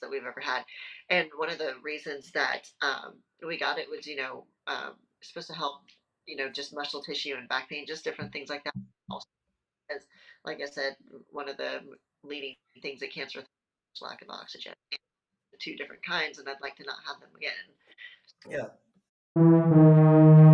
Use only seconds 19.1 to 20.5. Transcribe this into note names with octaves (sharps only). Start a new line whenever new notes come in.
E3
D#3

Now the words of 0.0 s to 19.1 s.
that we've ever had. And one of the reasons that um, we got it was, you know, um, supposed to help, you know, just muscle tissue and back pain, just different things like that. Also, as, like I said, one of the leading things that cancer is lack of oxygen. Two different kinds, and I'd like to not have them again. Yeah.